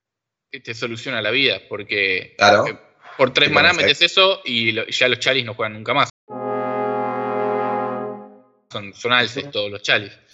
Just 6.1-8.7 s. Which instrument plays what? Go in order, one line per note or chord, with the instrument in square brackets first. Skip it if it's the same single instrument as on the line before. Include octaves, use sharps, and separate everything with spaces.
[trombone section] B2 G#3 C4 G#4